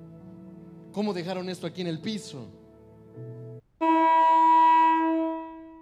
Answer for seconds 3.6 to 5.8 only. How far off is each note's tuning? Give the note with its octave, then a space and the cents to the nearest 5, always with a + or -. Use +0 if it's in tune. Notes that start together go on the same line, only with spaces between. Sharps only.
E4 -30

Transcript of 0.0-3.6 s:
¿Cómo dejaron esto aquí en el piso?